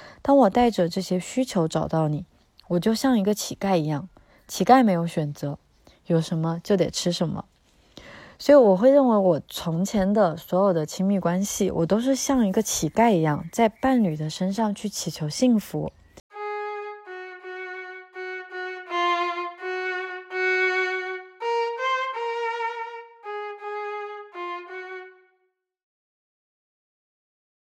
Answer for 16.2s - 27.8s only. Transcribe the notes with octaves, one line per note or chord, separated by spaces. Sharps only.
G#4
F#4
F#4
F#4
F#4
F4
F#4
F#4
A#4
C5
A#4
G#4
G#4
F4
F#4